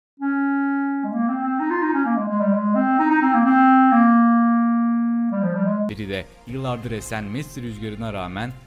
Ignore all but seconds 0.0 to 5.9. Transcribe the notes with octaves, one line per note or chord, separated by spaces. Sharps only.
C#4
G#3
A#3
C4
C4
D#4
F4
D#4
C#4
A#3
G#3
G#3
G3
G#3
C4
D#4
D#4
C4
A#3
C4
A#3
G3
F3
G3
G#3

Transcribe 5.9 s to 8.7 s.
biri de yıllardır esen Messi rüzgarına rağmen